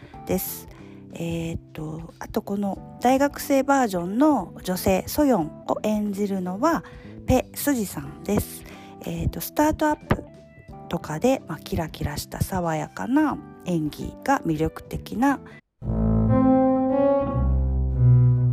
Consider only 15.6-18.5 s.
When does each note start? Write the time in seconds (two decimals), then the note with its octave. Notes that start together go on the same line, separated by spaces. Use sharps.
15.83 A1
16.31 C4
16.91 C#4
17.31 C2
17.92 B2